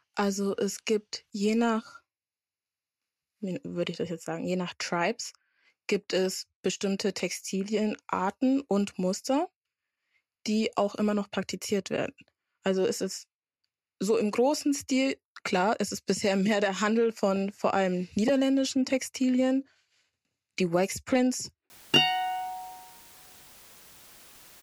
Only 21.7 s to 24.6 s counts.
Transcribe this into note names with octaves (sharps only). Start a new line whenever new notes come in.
F#5 A#5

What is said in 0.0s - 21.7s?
Also es gibt je nach, würde ich das jetzt sagen, je nach Tribes gibt es bestimmte Textilienarten und Muster, die auch immer noch praktiziert werden. Also es ist so im großen Stil, klar, es ist bisher mehr der Handel von vor allem niederländischen Textilien, die Wax Prints,